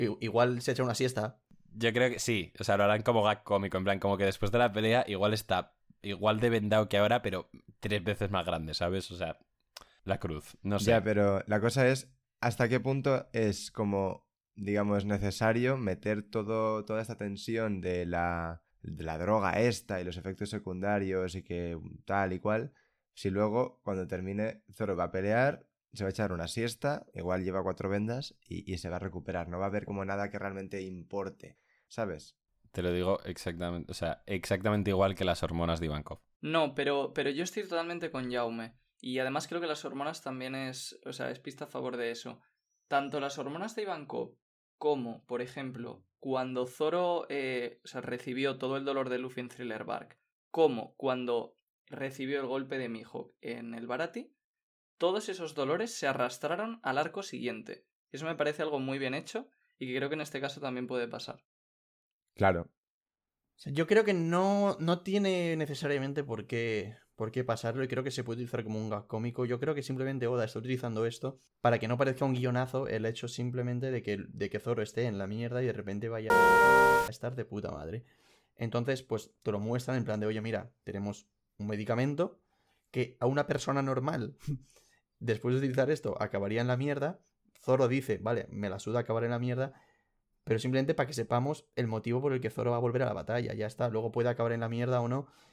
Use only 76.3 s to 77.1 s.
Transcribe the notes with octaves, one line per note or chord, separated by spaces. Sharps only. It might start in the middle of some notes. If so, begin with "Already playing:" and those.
Already playing: G2 F#3 A3 A#4
C3 G3